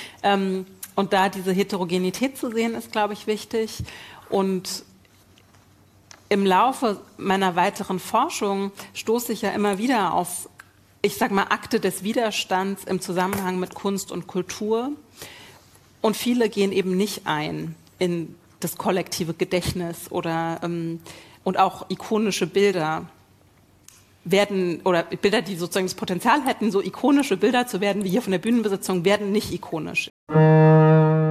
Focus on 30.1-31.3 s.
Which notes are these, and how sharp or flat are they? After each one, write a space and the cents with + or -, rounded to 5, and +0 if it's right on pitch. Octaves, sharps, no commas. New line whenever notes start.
D#3 +15